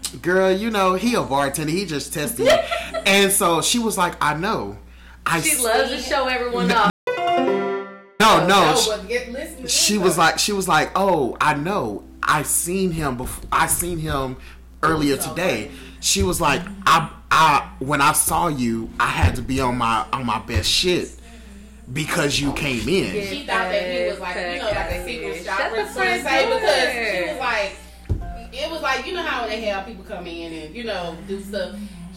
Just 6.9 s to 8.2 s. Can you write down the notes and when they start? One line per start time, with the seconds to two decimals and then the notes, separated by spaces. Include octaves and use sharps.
7.07 B4
7.17 F4
7.27 F4
7.37 C4
7.47 G3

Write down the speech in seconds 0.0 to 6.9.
"Girl, you know, he a bartender. He just tested." you." and so she was like, "I know." I She loves to show everyone No, off.